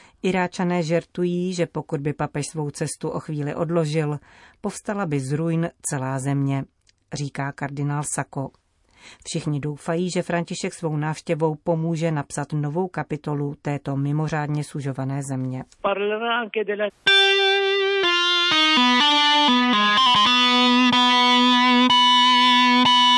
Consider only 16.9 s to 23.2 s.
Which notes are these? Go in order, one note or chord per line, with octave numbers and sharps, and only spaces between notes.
G4
F4
D#4
B3
D4
B3
G#3
C4
B3
G#3
B3
B3
B3
B3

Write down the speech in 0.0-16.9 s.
Iráčané žertují, že pokud by papež svou cestu o chvíli odložil, povstala by z ruin celá země, říká kardinál Sako. Všichni doufají, že František svou návštěvou pomůže napsat novou kapitolu této mimořádně sužované země.